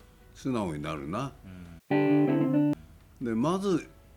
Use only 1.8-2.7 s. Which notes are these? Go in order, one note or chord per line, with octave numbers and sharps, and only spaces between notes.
D3 D4 G4
D3
D3 C4 E4
C4
D3
D4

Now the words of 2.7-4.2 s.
でまず